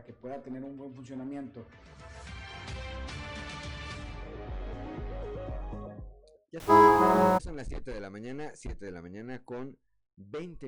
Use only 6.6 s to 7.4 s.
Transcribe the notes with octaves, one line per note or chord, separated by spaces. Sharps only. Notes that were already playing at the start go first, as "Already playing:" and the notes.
G#2 E4 G#4
F#3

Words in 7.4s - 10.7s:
son las 7 de la mañana, 7 de la mañana con 20